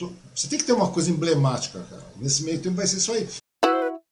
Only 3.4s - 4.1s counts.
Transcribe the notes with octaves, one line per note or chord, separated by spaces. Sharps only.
E4 F#4 B4
C5
B4